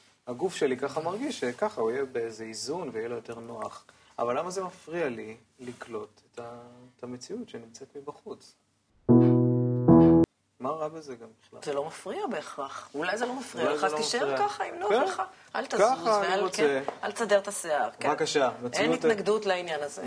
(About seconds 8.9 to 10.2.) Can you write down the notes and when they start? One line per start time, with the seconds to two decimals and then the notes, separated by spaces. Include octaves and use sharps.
9.09 B2 B3 E4
9.88 E2 E3 B3 E4